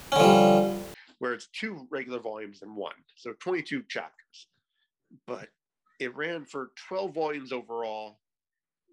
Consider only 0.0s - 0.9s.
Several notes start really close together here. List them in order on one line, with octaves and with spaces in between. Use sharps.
C#4 D3 F3 G3